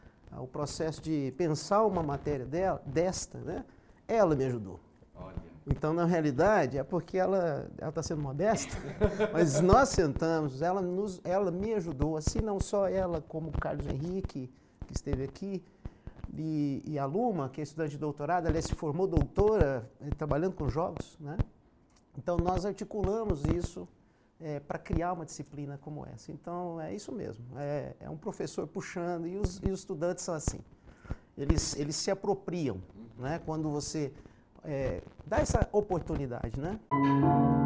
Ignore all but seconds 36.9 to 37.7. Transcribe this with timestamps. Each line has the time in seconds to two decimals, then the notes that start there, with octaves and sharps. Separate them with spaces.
36.91 C#3 B5
37.23 D#2